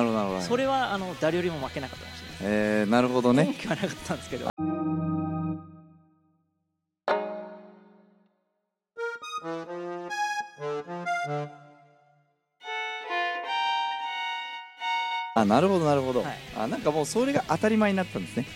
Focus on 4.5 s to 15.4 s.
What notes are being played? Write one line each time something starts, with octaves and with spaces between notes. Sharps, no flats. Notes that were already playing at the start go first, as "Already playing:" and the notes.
F#2 E3 D#4 G5 D#6
F#3 G#3 D#4
A#4
D#6
E3
F3
G#5
D3
F3
F5
D3
A4 F#5
F4 B4
G5 A#5
F#5 A#5
F#5 A#5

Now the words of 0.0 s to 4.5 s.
なるほどそれはあの誰よりも負けなかったえー、なるほど根ね拠はなかったんですけど。